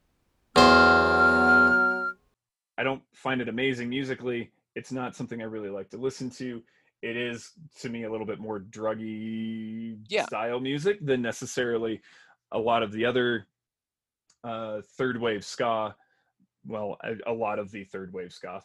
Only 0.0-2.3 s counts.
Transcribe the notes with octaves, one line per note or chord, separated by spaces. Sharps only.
E2 F#3 B3 C5 F6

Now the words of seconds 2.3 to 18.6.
I don't find it amazing musically. It's not something I really like to listen to. It is to me a little bit more druggy Yeah. style music than necessarily a lot of the other uh, third wave ska. Well, a, a lot of the third wave ska.